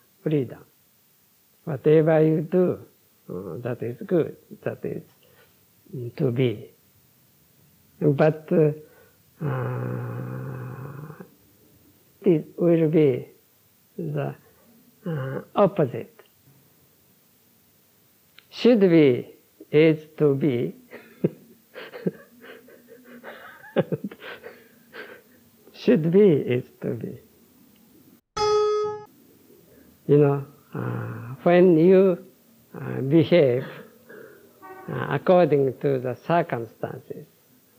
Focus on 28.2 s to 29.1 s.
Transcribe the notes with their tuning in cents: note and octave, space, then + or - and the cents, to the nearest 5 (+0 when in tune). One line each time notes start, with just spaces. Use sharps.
G#4 +25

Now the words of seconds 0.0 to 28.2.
freedom. Whatever you do, uh, that is good. That is to be. But uh, it will be the uh, opposite. Should be is to be. should be is to be.